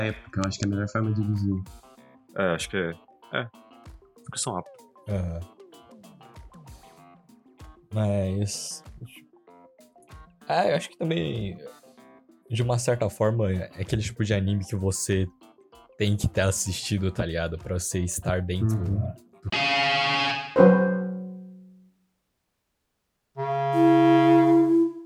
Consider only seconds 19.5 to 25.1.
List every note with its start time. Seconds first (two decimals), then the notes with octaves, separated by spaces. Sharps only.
19.54 G#4 F5
20.56 F#3 C#4 B4 C5
23.37 C#3
23.74 E4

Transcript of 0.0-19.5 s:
época. Eu acho que é a melhor forma de dizer. É, acho que é. É. Descrição rápida. Aham. Mas. É, eu acho que também. De uma certa forma, é aquele tipo de anime que você tem que ter assistido, tá ligado? Pra você estar dentro Uhum. do